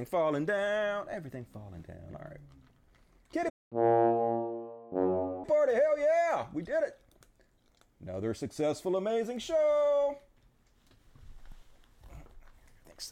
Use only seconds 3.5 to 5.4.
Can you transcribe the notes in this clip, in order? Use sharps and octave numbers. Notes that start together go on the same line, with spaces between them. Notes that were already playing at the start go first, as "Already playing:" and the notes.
A#2
F#2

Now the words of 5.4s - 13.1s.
party. Hell yeah. We did it. Another successful, amazing show. Thanks.